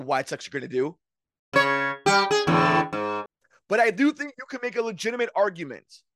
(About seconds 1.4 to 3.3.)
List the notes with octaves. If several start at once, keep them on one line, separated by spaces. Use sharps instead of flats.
C#3 C#5
G3 G4
G#4
E2 A2 D3
G#2